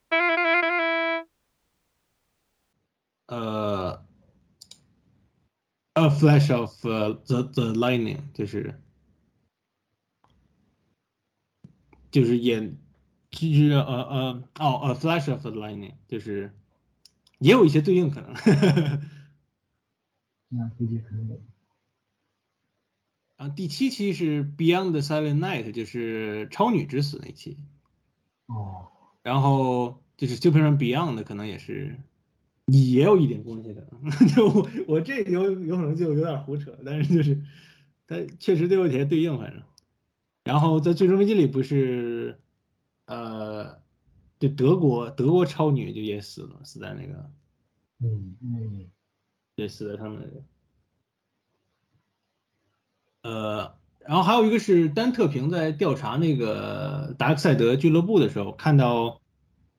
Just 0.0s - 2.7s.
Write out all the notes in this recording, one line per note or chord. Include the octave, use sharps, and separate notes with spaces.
E4
F4
E4
F4
E4
F4
E4
F4
E4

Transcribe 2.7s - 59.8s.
呃。A flash of、uh, the the lightning，就是 就是演，就是呃呃哦，A flash of the lightning，就是 也有一些对应可能。那估计可能有。啊，第七期是 Beyond the Silent Night，就是超女之死那期，哦，然后就是 Superman Beyond 可能也是 也有一点关系的，就我我这有有可能就有点胡扯，但是就是它确实都有些对应，反正。然后在最终危机里不是，呃，就德国德国超女就也死了，死在那个嗯嗯，也死在他们那个。呃，然后还有一个是丹特平在调查那个达克赛德俱乐部的时候，看到，